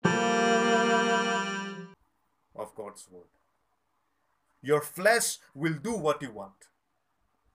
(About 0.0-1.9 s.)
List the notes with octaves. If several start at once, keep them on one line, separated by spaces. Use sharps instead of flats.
F3 G3 A#3 G4 A4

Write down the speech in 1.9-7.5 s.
of God's word. Your flesh will do what you want.